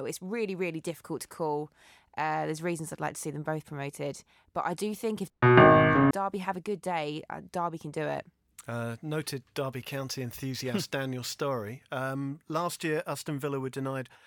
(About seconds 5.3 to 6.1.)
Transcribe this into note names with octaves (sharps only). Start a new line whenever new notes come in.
B2
G#1
C#3